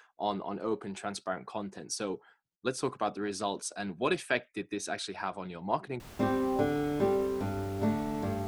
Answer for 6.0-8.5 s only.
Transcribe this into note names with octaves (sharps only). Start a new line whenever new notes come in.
G3 C4 G4
D3
G3 C4 G4
G2
D3 A3
G2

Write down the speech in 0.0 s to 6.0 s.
on on open transparent content so let's talk about the results and what effect did this actually have on your marketing